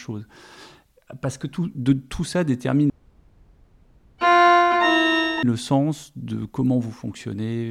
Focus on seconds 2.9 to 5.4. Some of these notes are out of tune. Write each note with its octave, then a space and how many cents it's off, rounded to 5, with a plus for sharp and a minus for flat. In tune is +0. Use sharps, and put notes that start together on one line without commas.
F4 +0 F#5 +30
E4 -25 A#5 -20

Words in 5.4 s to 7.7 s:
le sens de comment vous fonctionnez,